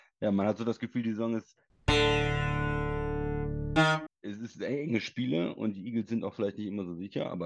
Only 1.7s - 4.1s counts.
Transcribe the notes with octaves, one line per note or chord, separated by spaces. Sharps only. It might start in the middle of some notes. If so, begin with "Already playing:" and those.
D1 A2 D3
D#3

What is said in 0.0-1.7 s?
ja, man hat so das Gefühl, die Saison ist,